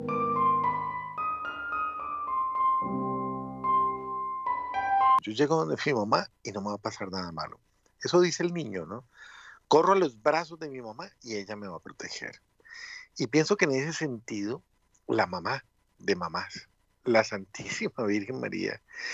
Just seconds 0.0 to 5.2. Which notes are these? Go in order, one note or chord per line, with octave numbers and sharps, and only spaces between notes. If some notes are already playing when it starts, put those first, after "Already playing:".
Already playing: G#2 D#3 B3
D6
C6
B5
D#6
F6
D#6
D6
C6
C6
C2 C3 G3 C4
C6
B5
G5
C6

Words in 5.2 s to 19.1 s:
Yo llego donde mi mamá y no me va a pasar nada malo. Eso dice el niño, ¿no? Corro a los brazos de mi mamá y ella me va a proteger. Y pienso que en ese sentido, la mamá de mamás, la Santísima Virgen María,